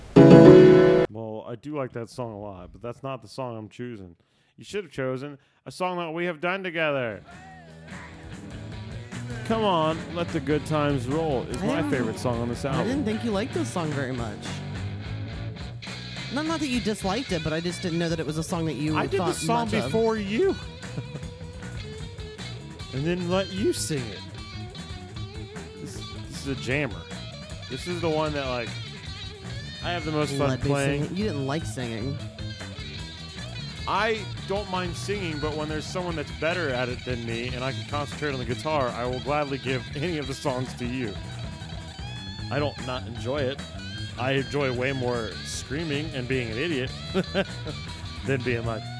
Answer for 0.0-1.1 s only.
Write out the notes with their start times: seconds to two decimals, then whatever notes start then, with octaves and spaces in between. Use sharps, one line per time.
0.16 C#3 E3
0.30 C#3 E3
0.45 D3 F#3